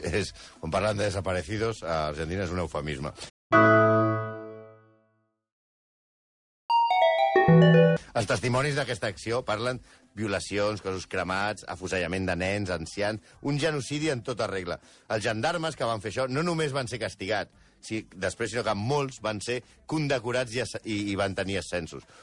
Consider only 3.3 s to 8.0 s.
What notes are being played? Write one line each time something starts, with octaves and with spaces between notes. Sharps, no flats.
A2 E4 C#6 D#6 F#6
A#5
F#5
E5
G5
F#4
E3
D5
B4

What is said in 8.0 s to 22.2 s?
Els testimonis d'aquesta acció parlen violacions, cossos cremats, afusellament de nens, ancians, un genocidi en tota regla. Els gendarmes que van fer això no només van ser castigats, si, després, sinó que molts van ser condecorats i, i, i van tenir ascensos.